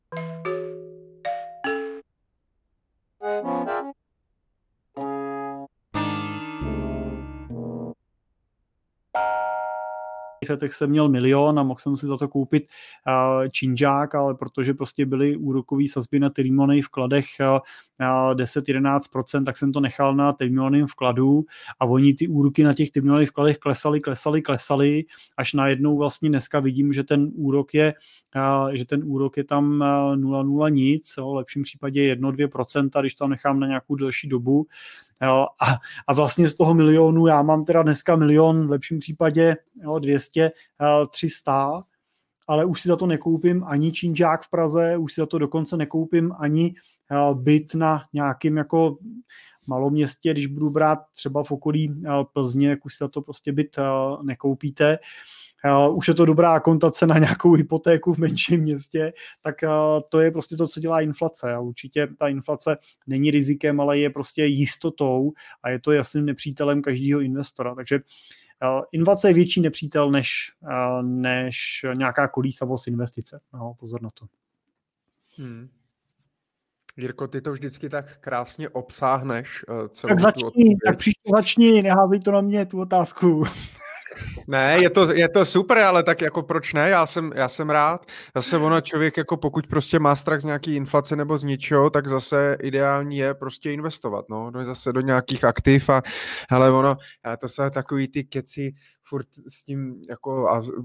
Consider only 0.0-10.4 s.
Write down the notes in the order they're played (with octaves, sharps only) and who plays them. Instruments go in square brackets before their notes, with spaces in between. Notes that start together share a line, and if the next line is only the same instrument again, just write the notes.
[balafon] E3 E5
F#4 G#4 C#5
D5 F5
C#4 A4
[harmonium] G#3 G#4 F#5
F3 B3 C#4
F4 G#4 A#4 D5 E5 G5
C#4
[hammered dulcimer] C#3 C#4 [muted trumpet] G#4
[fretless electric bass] G#2 [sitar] D#3 D4 D#4
[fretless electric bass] C#2 [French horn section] C3 G#3 A3
[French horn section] E2 D#3 A#3 [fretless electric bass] B2
[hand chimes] D#5 F#5 G#5 A#5 F6